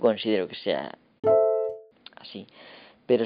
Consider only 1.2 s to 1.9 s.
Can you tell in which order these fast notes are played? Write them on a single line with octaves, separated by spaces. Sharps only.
A4 E5 C5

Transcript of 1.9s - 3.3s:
así. Pero